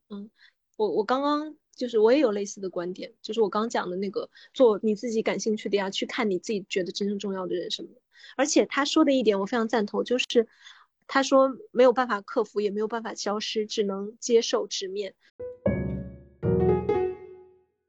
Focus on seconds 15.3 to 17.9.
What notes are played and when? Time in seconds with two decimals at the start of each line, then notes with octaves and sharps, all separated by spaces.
15.40 B4
15.65 C#2 B2 F#3 C#5
16.43 E2 B2 F#3 A#4
16.60 F#4
16.69 G#4
16.89 G#4
16.94 F#4